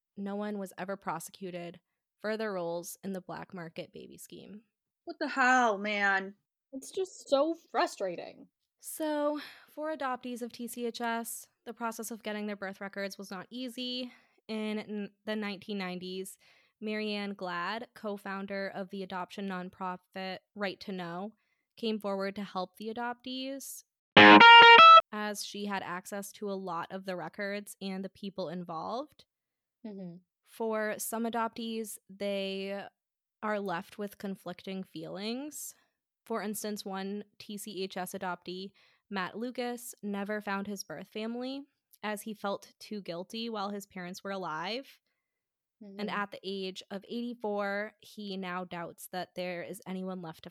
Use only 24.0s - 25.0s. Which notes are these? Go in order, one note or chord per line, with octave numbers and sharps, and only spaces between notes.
G#2
A#4
A#4
E5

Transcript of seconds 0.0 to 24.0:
No one was ever prosecuted for their roles in the black market baby scheme. What the hell, man? It's just so frustrating. So, for adoptees of TCHS, the process of getting their birth records was not easy. In the 1990s, Marianne Glad, co founder of the adoption nonprofit Right to Know, came forward to help the adoptees